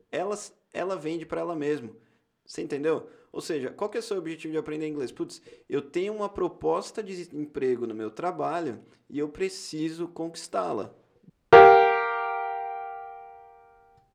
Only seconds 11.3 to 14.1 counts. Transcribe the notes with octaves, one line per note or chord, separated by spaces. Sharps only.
G4 A#4 F5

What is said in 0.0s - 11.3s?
Ela, ela vende para ela mesma. Você entendeu? Ou seja, qual que é o seu objetivo de aprender inglês? Putz, eu tenho uma proposta de emprego no meu trabalho e eu preciso conquistá-la.